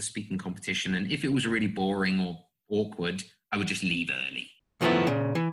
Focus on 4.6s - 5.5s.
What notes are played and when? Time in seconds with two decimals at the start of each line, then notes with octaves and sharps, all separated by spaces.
4.81 F#2 D#3 F3 A3 B3 E4
5.07 A#2 C#3
5.35 E3